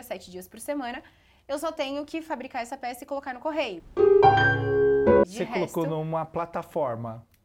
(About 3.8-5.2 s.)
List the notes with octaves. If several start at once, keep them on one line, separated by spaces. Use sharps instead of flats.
G4 G#4
C#2 A2 G5 F6
G6
G#4
C#2 B4 C#5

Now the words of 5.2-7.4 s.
De Você resto, colocou numa plataforma.